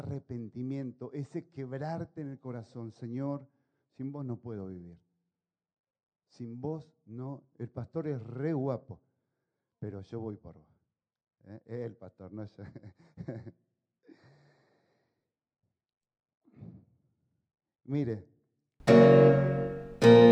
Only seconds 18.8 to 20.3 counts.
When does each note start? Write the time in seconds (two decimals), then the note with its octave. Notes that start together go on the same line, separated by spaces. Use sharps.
18.87 E2 C#3 F#3 A#3
20.02 A#2 F3 A#3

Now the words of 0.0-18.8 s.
arrepentimiento, ese quebrarte en el corazón. Señor, sin vos no puedo vivir. Sin vos no. El pastor es re guapo, pero yo voy por vos. ¿Eh? El pastor, no es. Mire,